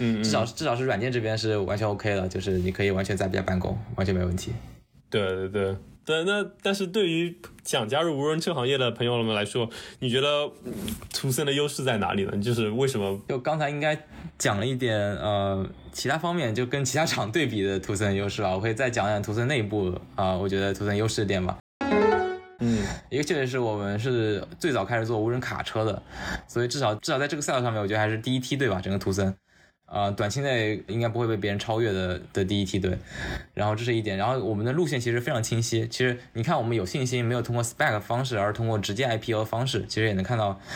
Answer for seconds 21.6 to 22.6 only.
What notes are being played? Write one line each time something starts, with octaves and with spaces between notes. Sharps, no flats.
C#4
G#3
A4
F#4